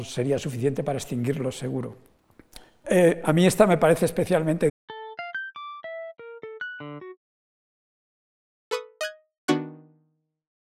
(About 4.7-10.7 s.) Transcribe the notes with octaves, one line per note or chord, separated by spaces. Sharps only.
A4
F5
G6
D6
E5
A#4
A4
F#6
D3
F#4
A4 B4 C#6 D#6
D#5 D#6 F#6 G#6
D#3 B3 D4 F#4 C#6 F#6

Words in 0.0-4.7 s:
sería suficiente para extinguirlos seguro. Eh, a mí esta me parece especialmente